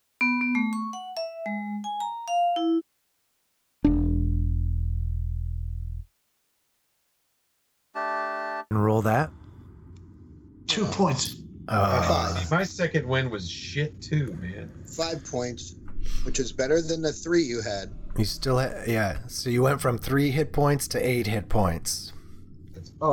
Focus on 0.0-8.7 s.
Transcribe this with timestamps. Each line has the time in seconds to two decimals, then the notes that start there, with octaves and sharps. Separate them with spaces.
0.21 B3
0.41 B3
0.55 A3
0.73 C#6
0.93 F#5
1.17 E5
1.46 G#3
1.84 G#5
2.00 A#5
2.28 F5
2.56 E4
3.84 E1 D4
7.95 A3 D4 G4 A5